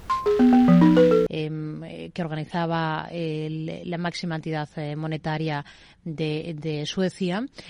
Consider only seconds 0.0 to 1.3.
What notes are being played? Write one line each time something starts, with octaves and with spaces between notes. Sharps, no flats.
C6
G#4
B3
B3
F3
D#4
B4
A4